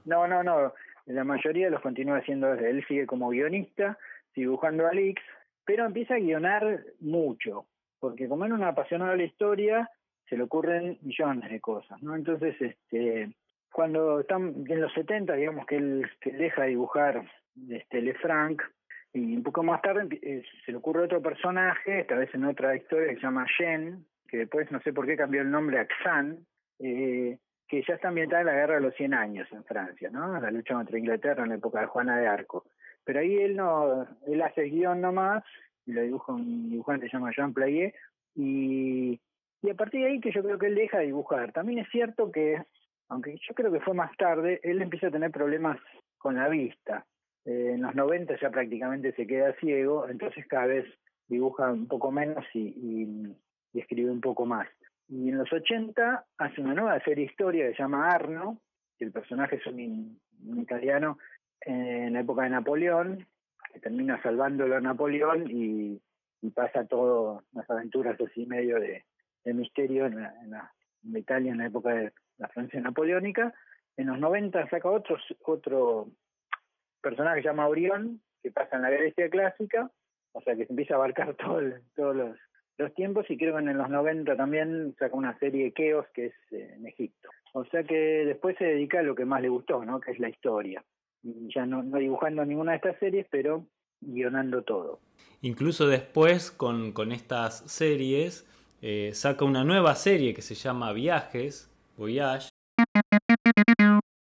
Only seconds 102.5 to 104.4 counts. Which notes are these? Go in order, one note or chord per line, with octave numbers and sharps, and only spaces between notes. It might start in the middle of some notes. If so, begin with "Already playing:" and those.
A#3
G#3
G#3
A#3
A#3
G#3
A#3
G#3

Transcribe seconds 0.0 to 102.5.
No, no, no. La mayoría los continúa haciendo él. Él sigue como guionista, dibujando a Lix, pero empieza a guionar mucho, porque como era un apasionado de la historia, se le ocurren millones de cosas, ¿no? Entonces, este, cuando están en los 70, digamos que él, que deja de dibujar este, Lefranc, y un poco más tarde eh, se le ocurre otro personaje, esta vez en otra historia que se llama Jen, que después no sé por qué cambió el nombre a Xan, eh, que ya está ambientada en la guerra de los 100 años en Francia, ¿no? La lucha contra Inglaterra en la época de Juana de Arco. Pero ahí él no, él hace guion nomás, y lo dibuja un dibujante que se llama Jean Playet, y, y a partir de ahí que yo creo que él deja de dibujar. También es cierto que, aunque yo creo que fue más tarde, él empieza a tener problemas con la vista. Eh, en los 90 ya prácticamente se queda ciego, entonces cada vez dibuja un poco menos y, escribe un poco más. Y en los 80 hace una nueva serie historia que se llama Arno, que el personaje es un, italiano en la época de Napoleón, que termina salvándolo a Napoleón y, pasa todo las aventuras así medio de, misterio en, Italia en la época de la Francia napoleónica. En los 90 saca otro, otro personaje que se llama Orión, que pasa en la Grecia clásica, o sea que se empieza a abarcar todo todos los, los, tiempos y creo que en los 90 también saca una serie de Keos que es eh, en Egipto. O sea que después se dedica a lo que más le gustó, ¿no? que es la historia. Ya no, no dibujando ninguna de estas series, pero guionando todo. Incluso después con, con estas series eh, saca una nueva serie que se llama Viajes, Voyage.